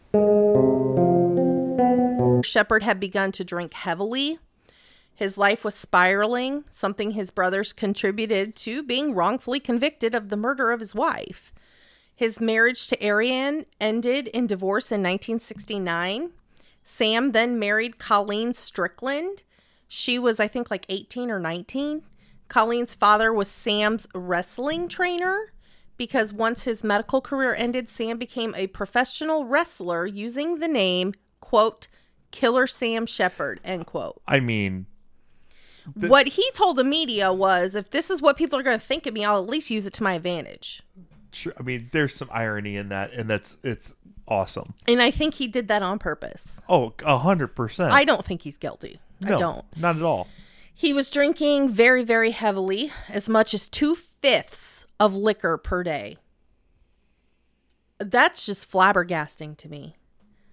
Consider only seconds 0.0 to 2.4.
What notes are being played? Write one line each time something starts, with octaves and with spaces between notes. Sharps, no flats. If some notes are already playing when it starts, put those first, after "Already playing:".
G#3
C3
F3
C4
B3
B2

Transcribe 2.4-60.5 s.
Sheppard had begun to drink heavily. His life was spiraling, something his brothers contributed to being wrongfully convicted of the murder of his wife. His marriage to Ariane ended in divorce in 1969. Sam then married Colleen Strickland. She was, I think, like 18 or 19. Colleen's father was Sam's wrestling trainer because once his medical career ended, Sam became a professional wrestler using the name, quote, Killer Sam Sheppard, end quote. I mean, what he told the media was if this is what people are going to think of me, I'll at least use it to my advantage. sure, I mean, there's some irony in that, and that's it's awesome. And I think he did that on purpose. Oh, a hundred percent. I don't think he's guilty. No, I don't. not at all. He was drinking very, very heavily, as much as two fifths of liquor per day. That's just flabbergasting to me.